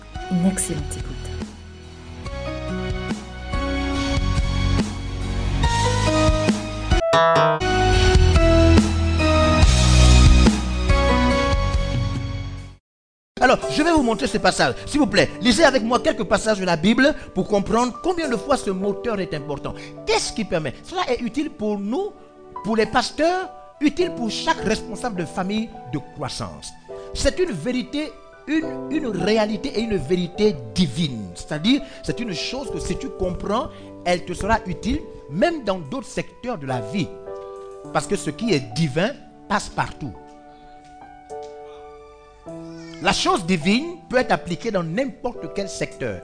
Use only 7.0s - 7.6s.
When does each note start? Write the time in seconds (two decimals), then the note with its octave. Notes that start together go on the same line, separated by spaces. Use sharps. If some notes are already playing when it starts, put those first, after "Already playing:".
Already playing: E5
7.13 E3
7.35 D#3